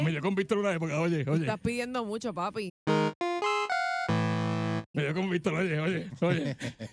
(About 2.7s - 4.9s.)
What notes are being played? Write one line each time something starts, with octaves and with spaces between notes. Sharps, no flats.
D#3 G#3 A#4
F4
G#4 C6 E6
F5 F#5
A2 E3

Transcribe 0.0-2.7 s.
me dio con Víctor una época, oye, oye. Estás pidiendo mucho, papi.